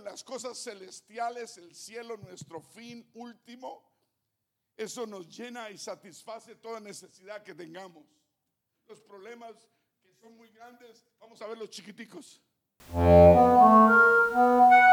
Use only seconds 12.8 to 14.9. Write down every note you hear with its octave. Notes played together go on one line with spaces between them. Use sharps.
F2
B3
A3
A#4
B3
F#5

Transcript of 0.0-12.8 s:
en las cosas celestiales, el cielo, nuestro fin último, eso nos llena y satisface toda necesidad que tengamos. Los problemas que son muy grandes, vamos a ver los chiquiticos,